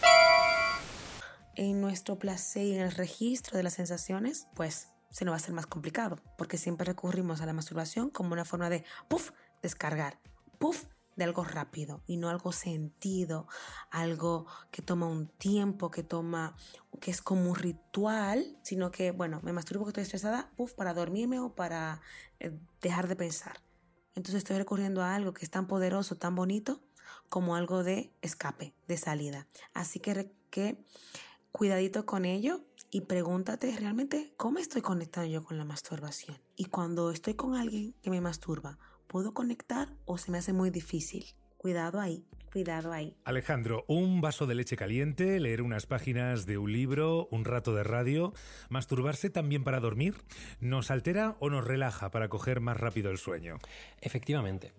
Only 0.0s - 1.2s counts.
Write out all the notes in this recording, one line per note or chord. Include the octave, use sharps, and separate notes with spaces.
E5 F5 B5 C#6 D7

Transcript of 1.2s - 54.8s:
en nuestro placer y en el registro de las sensaciones, pues se nos va a ser más complicado, porque siempre recurrimos a la masturbación como una forma de, puff, descargar, puff, de algo rápido y no algo sentido, algo que toma un tiempo, que toma, que es como un ritual, sino que, bueno, me masturbo porque estoy estresada, puff, para dormirme o para eh, dejar de pensar. Entonces estoy recurriendo a algo que es tan poderoso, tan bonito, como algo de escape, de salida. Así que, cuidadito con ello y pregúntate realmente cómo estoy conectando yo con la masturbación. Y cuando estoy con alguien que me masturba, puedo conectar o se me hace muy difícil. Cuidado ahí, cuidado ahí. Alejandro, un vaso de leche caliente, leer unas páginas de un libro, un rato de radio, masturbarse también para dormir, ¿nos altera o nos relaja para coger más rápido el sueño? Efectivamente,